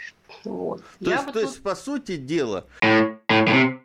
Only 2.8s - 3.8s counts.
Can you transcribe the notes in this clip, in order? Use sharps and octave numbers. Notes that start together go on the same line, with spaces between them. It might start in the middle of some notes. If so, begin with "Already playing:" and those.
A2
A2
A2
C3